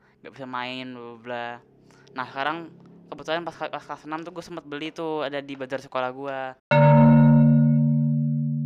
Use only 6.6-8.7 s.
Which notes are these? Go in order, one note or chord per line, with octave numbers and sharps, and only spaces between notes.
D3 A#3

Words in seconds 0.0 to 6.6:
nggak bisa main bla bla nah sekarang kebetulan pas pas kelas 6 tuh gue sempet beli tuh ada di bazar sekolah gue